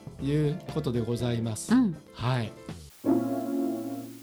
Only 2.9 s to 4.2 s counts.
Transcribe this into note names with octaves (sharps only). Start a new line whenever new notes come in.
A#2 C4 C#4 E4 F4